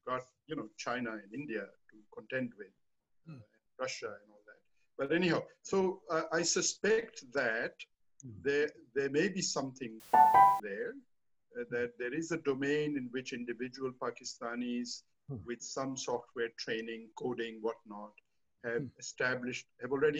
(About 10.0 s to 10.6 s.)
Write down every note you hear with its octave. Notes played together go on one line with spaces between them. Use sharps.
F#5 A5
G5 B5